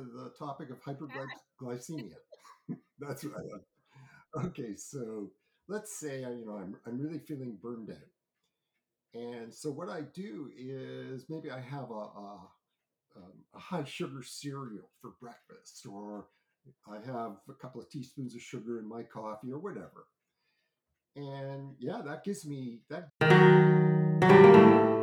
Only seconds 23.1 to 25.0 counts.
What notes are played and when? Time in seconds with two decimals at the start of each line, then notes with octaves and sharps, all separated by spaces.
23.21 D#3
23.30 F#3
24.22 F#3
24.29 G2 G3
24.44 A#3
24.54 A2 A3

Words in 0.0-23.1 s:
the topic of hyperglycemia. That's right. Okay, so let's say uh, you know I'm I'm really feeling burned out, and so what I do is maybe I have a a, um, a high sugar cereal for breakfast, or I have a couple of teaspoons of sugar in my coffee, or whatever. And yeah, that gives me that